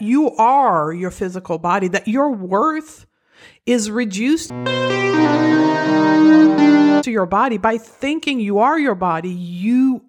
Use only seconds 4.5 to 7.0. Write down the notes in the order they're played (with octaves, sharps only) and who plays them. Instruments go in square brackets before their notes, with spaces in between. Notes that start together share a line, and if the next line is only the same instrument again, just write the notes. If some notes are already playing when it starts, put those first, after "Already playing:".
Already playing: [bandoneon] B2
[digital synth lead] C5
G4
[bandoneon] B2 D3 [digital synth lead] D#4
[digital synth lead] D4
D#4
[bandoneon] C3 D#3
D#3 G3
G3
F3
D#3 G3
[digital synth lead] D4